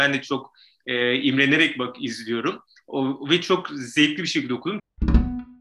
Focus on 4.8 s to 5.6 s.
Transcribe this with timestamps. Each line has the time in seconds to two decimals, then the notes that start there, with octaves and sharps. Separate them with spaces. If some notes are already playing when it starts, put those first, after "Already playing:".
5.02 D4
5.08 C#4
5.14 B3